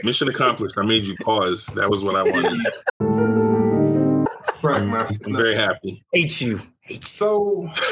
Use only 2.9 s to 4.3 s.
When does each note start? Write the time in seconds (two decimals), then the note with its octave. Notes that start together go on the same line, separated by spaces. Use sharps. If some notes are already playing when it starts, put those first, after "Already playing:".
3.00 A2 A4
3.18 A#4
3.24 A#3
3.36 A4
3.48 G3
3.53 G4
3.71 D3 D#4
3.95 C4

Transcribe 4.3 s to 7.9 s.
Frank, my, I'm very happy. Hate you. Hate you. so